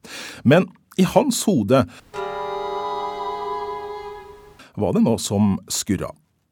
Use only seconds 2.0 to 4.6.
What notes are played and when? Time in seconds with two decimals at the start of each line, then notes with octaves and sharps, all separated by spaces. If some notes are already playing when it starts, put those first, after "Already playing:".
2.14 D#3 G3 A#3 G4 G#4 B5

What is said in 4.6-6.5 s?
var det noe som skurra.